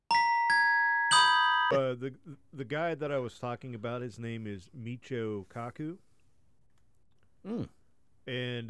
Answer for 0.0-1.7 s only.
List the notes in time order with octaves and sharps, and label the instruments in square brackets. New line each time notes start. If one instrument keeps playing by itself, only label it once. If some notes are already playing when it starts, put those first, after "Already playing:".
[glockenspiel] A#5 B6
G#6
B5 D#6 G6 F#7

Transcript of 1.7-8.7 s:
uh, the the guy that I was talking about, his name is Michio Kaku. Mm. And